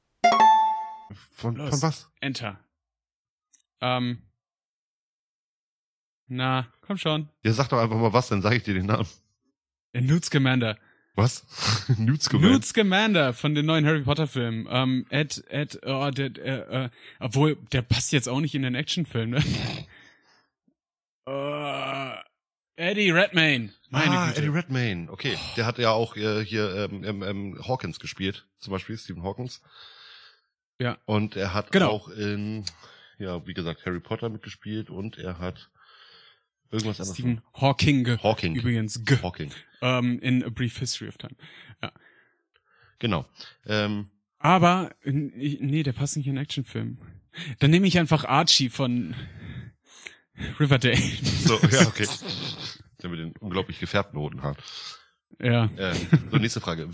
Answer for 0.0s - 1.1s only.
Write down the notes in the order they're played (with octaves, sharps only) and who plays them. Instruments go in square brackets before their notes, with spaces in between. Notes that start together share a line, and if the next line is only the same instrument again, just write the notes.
[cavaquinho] F5
C#6
A5